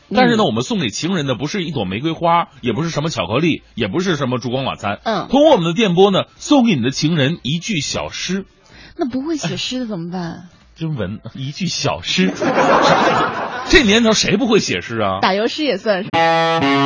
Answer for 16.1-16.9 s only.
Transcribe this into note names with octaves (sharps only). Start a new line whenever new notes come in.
E3
C#3